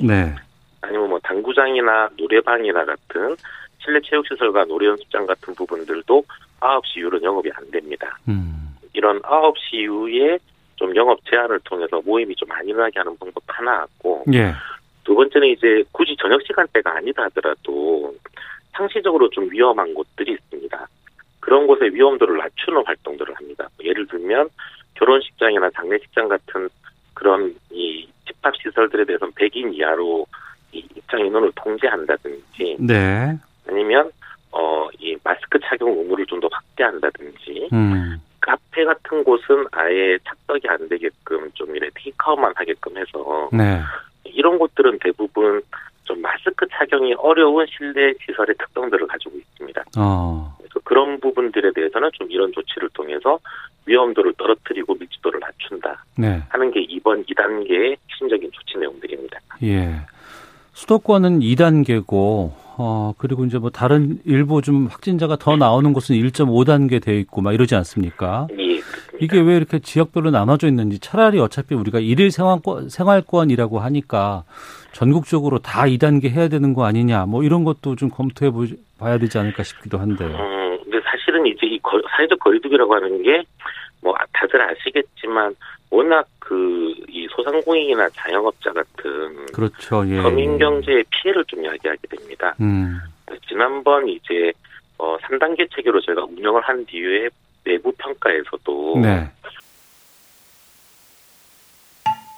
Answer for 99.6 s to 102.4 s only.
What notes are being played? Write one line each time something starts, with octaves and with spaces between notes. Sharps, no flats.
A5